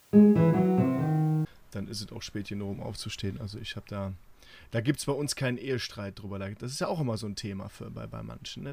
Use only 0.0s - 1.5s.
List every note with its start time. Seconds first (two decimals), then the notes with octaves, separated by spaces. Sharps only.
0.13 G#3
0.35 E3
0.54 F#3
0.78 C3
0.98 D#3